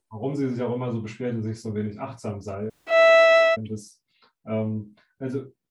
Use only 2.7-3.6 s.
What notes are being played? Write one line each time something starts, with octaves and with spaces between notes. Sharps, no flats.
E5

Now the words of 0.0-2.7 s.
Warum sie sich auch immer so beschwert und sich so wenig achtsam sei.